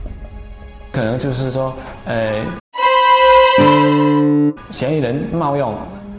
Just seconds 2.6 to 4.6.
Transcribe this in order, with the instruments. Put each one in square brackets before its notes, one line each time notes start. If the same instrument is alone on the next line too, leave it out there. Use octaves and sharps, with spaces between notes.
[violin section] C5 B5
[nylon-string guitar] D3 D4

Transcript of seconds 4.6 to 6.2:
嫌疑人冒用